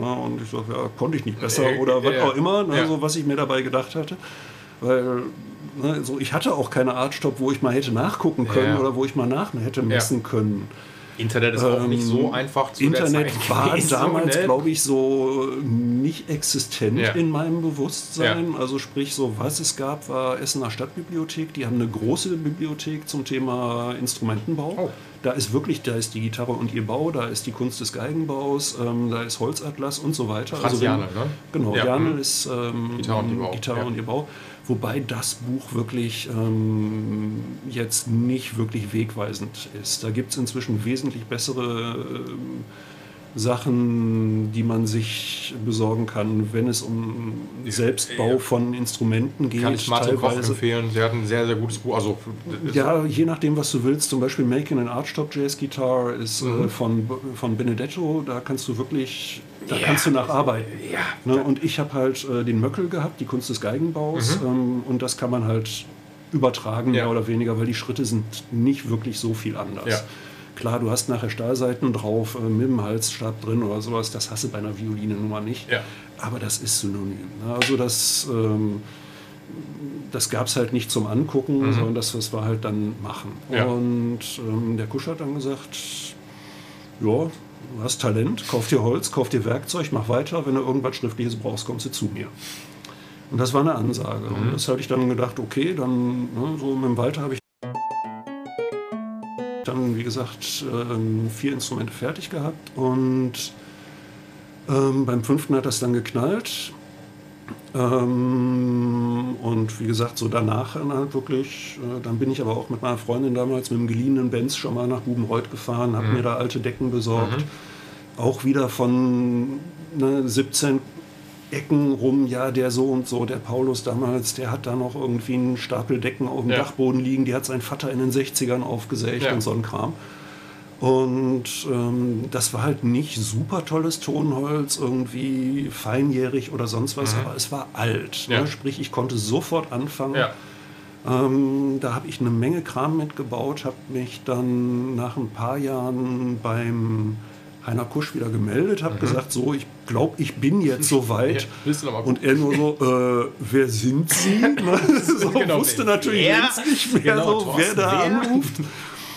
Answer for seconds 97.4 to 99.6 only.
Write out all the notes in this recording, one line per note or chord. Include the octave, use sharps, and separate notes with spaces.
B2
A5
A5
A2
C#4
F#5
A#4
G#4
A3
A5
B3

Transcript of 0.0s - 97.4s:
Ne? Und ich sage, ja, konnte ich nicht besser Äh, oder was auch immer, ne? Ja. so was ich mir dabei gedacht hatte. Weil ne, so, ich hatte auch keine Artstopp, wo ich mal hätte nachgucken können Ja. oder wo ich mal nach hätte messen können. Internet ist auch nicht so einfach zu Ähm, Internet war damals, ne? glaube ich, so nicht existent Ja. in meinem Bewusstsein. Also sprich, so was es gab, war Essener Stadtbibliothek. Die haben eine große Bibliothek zum Thema Instrumentenbau. Oh. Da ist wirklich, da ist die Gitarre und ihr Bau, da ist die Kunst des Geigenbaus, ähm, da ist Holzatlas und so weiter. Franz Also Janel, ne? Genau, Ja. Janel ist ähm, Gitarre und ihr Bau, Gitarre ja. und ihr Bau. Wobei das Buch wirklich ähm, jetzt nicht wirklich wegweisend ist. Da gibt es inzwischen wesentlich bessere ähm, Sachen, die man sich besorgen kann, wenn es um Selbstbau von Instrumenten geht. Kann ich Martin Koch empfehlen. Sie hat ein sehr, sehr gutes Buch. Also, Ja, je nachdem, was du willst. Zum Beispiel Making an Archtop Jazz Guitar ist Mhm. äh, von, von Benedetto. Da kannst du wirklich, da Ja, kannst du nacharbeiten. ja, Ne? Und ich habe halt äh, den Möckel gehabt, die Kunst des Geigenbaus. Ähm, und das kann man halt übertragen, Mhm. Ja. mehr oder weniger, weil die Schritte sind nicht wirklich so viel anders. Ja. Klar, du hast nachher Stahlseiten drauf, äh, mit dem Halsstab drin oder sowas. Das hast du bei einer Violine nun mal nicht. Ja. Aber das ist synonym. Ne? Also das, ähm, das gab es halt nicht zum Angucken, sondern das, das war halt dann machen. Mhm. Ja. Und ähm, der Kusch hat dann gesagt, ja, du hast Talent, kauf dir Holz, kauf dir Werkzeug, mach weiter. Wenn du irgendwas Schriftliches brauchst, kommst du zu mir. Und das war eine Ansage. Und das habe ich dann gedacht, okay, dann ne, so mit dem Walter habe ich